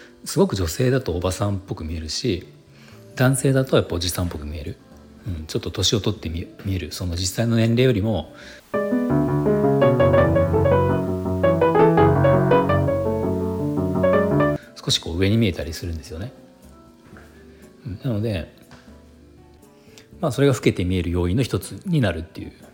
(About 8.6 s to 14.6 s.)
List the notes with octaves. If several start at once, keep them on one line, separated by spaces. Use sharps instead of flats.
G#3 D5
B3
D2
D2
G#3
C#3
B2 C#5
F#1 C#5
C#5
E2 D5
F#1 C#5
F#1 A4
C#5
F#3 B4
F#2
F#2
F#2
E3 C#5
E3 B4
G#4
E3 A4
F#1 G#4
F#1
C#5
F#2
C#3 B4
F#1 D5
F#1 C#5
A3
F#2
A3
D3
F#2
F#2
C#5
G#3 D5
D2
D5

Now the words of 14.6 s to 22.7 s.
少しこう上に見えたりするんですよね。なのでまあ、それが老けて見える要因の一つになるっていう